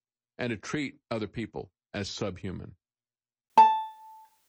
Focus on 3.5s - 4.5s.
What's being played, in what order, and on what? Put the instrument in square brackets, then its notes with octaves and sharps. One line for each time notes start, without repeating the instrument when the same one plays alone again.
[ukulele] A5